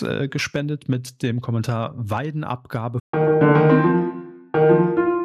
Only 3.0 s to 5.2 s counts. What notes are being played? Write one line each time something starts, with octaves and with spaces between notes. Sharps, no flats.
D#3
D#3
D3
D#3
C4
F3
D#3
F3
F4